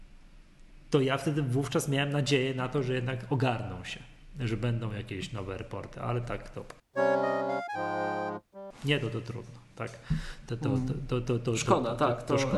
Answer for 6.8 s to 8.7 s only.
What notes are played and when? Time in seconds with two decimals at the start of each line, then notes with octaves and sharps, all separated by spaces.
6.96 C3 G3 C#4 C#5
7.23 D#5
7.48 F5
7.68 G#5
7.74 G#2 F3 G#3 G5
8.54 G3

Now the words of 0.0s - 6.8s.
to ja wtedy wówczas miałem nadzieję na to, że jednak ogarną się, że będą jakieś nowe reporty, ale tak to